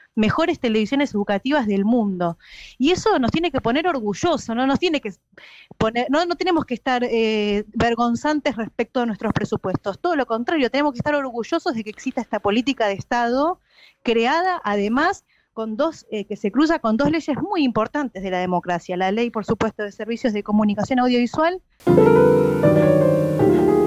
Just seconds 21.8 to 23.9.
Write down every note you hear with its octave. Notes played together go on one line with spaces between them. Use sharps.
F2 D3 G3 F4
A4
A#4
B4
G2 D#3 F#3 D5
D5
C#5
C5
D#2 D#3 F#3 A3 G4
F4
G4
G#4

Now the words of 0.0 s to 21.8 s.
mejores televisiones educativas del mundo. Y eso nos tiene que poner orgulloso, no nos tiene que poner, no, no tenemos que estar eh, vergonzantes respecto a nuestros presupuestos. Todo lo contrario, tenemos que estar orgullosos de que exista esta política de Estado creada además con dos, eh, que se cruza con dos leyes muy importantes de la democracia. La ley, por supuesto, de servicios de comunicación audiovisual,